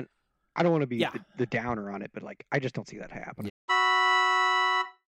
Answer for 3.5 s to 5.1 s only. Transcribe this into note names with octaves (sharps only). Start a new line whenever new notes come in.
F#4 B5 E6